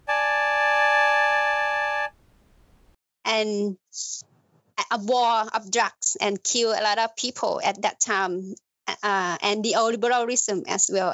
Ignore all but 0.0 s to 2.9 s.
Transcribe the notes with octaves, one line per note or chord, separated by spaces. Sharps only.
D5 G#5 A5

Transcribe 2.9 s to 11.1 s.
and a war of drugs and kill a lot of people at that time uh, and the liberalism as well.